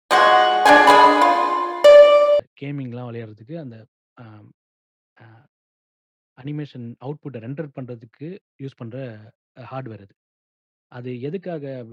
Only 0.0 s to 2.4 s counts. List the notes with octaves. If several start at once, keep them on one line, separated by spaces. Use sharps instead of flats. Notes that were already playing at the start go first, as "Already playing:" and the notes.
F3 G#3 F#4
D4 E4 G#4 G#5
G#3 B3 G#4 B5
F4
D5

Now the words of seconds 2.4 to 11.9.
கேமிங்லாம் விளையாடுறதுக்கு அந்த அனிமேஷன் அவுட்புட்டை ரெண்டர் பண்ணுறதுக்கு யூஸ் பண்ணுற ஹார்ட்வேர் அது. அது எதுக்காக